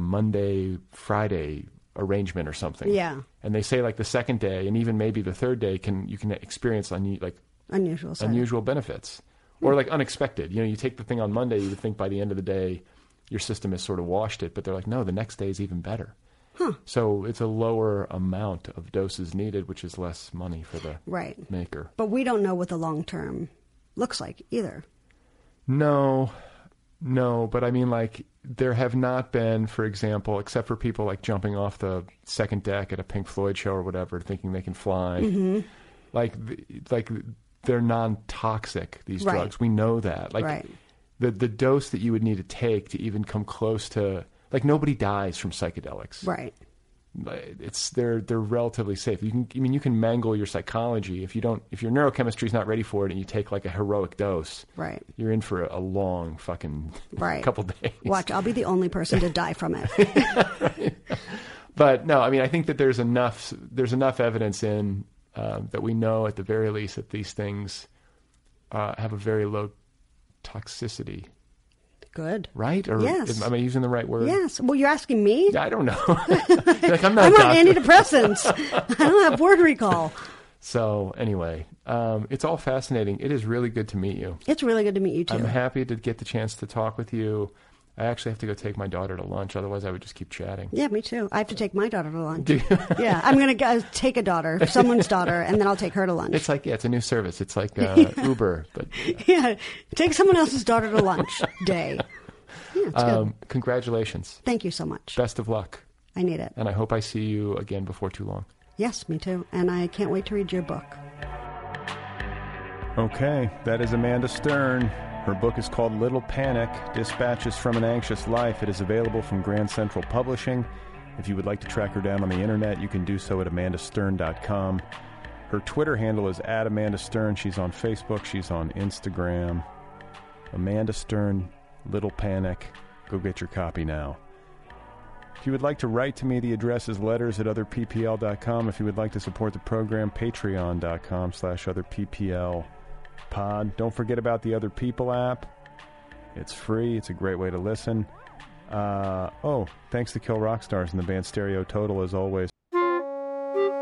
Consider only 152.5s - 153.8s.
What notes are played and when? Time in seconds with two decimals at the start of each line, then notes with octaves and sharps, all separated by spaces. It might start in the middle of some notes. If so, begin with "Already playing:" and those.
152.72 F4
152.82 C#4
152.90 C4
152.99 C#4
153.54 G4